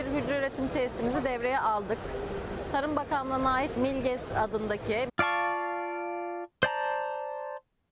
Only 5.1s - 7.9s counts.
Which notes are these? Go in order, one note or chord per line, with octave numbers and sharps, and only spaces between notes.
F4 D5 F5 A5 C#6
C5 D5 A5 A#5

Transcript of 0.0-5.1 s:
bir hücre üretim tesisimizi devreye aldık. Tarım Bakanlığı'na ait Milges adındaki